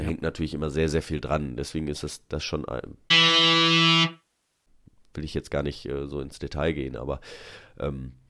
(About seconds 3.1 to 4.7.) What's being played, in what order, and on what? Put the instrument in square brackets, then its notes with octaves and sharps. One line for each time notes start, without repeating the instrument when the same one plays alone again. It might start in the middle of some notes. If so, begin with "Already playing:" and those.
Already playing: [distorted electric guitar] E3